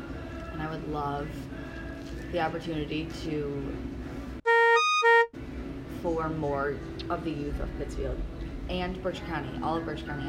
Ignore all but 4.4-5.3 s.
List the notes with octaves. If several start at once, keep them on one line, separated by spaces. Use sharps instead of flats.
A#4
D#6
A#4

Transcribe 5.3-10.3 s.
form more of the youth of Pittsfield and Berkshire County, all of Berkshire County.